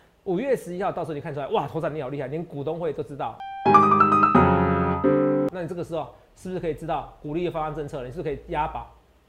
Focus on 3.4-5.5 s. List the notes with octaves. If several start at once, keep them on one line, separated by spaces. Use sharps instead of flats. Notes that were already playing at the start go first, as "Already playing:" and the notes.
Already playing: G5
G#2 D#3 G3 G#5
D6
D#6
D6
E6
D#6
E6
F2 C#3 F#3 D#6
D3 G3 C4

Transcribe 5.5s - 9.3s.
那你这个时候是不是可以知道鼓励的方案政策了？你是不是可以押宝？